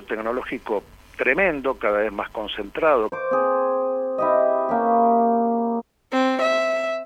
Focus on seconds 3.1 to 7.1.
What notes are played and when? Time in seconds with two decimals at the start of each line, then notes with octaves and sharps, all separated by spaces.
3.12 C5 D6
3.31 C4 G#4
4.18 E4 G4 D#5
4.69 A#3 C#4 G4
6.12 C4
6.42 E5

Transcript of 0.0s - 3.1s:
tecnológico tremendo, cada vez más concentrado,